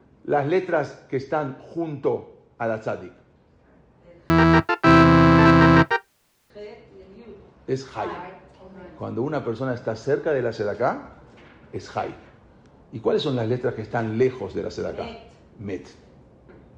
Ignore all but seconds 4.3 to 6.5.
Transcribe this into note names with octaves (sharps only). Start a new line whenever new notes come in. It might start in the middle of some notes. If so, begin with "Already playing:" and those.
Already playing: E2 E3
G4 A#4
G4 A#4
F4 A4
E2 C3 E3 E4 G4
A4
E4 G4
G4 A#4
G4 A#4
G4 A#4